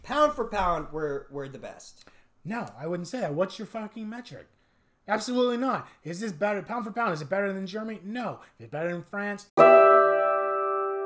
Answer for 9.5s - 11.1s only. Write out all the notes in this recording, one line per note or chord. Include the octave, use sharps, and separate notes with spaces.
G4 D5 E5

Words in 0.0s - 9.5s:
Pound for pound, we're we're the best. No, I wouldn't say that. What's your fucking metric? Absolutely not. Is this better pound for pound? Is it better than Germany? No. Is it better than France?